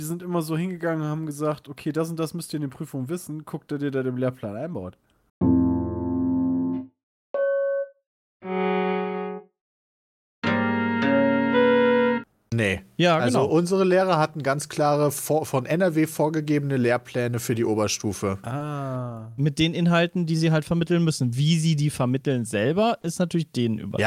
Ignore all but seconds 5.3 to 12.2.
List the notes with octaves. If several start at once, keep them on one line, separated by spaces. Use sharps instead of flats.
F2 A2
C#5
F#3 G#4
G#2 G3 A#3
C#3
B4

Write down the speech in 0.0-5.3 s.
sind immer so hingegangen und haben gesagt, okay, das und das müsst ihr in den Prüfungen wissen, guckt ihr dir da im Lehrplan einbaut.